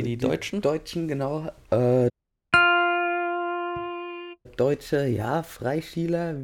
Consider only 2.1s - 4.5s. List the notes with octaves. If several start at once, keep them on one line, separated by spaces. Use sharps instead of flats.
F4 F6